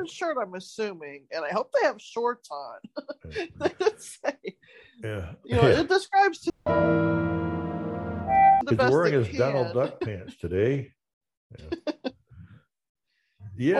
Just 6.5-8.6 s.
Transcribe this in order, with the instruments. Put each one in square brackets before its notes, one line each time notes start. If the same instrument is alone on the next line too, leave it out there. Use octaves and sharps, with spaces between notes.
[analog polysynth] F2 G#2 A#3 [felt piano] E3 D5 [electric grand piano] A#4 E5 B5
[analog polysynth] A1 [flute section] E5 G5